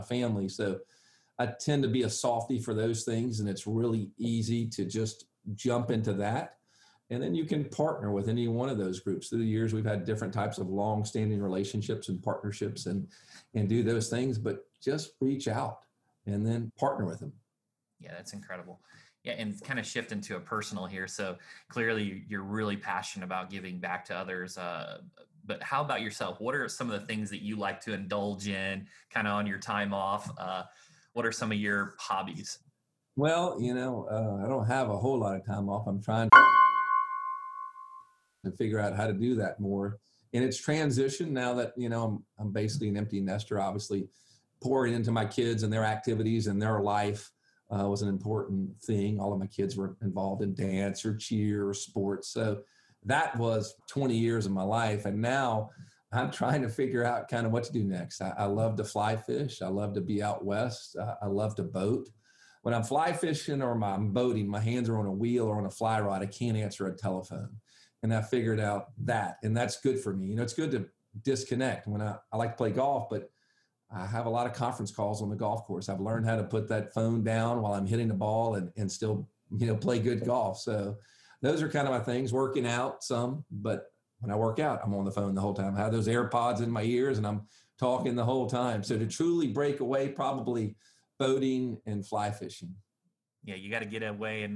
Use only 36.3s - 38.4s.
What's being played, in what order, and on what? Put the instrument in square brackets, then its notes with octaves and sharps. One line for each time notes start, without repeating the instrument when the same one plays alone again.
[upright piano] C6 C#6 F#6